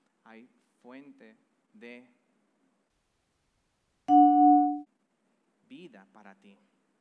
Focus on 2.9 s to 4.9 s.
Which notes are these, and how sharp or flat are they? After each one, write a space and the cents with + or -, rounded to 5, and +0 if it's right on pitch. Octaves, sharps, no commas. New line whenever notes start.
D4 +0 F#5 -15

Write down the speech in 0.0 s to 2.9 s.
hay fuente de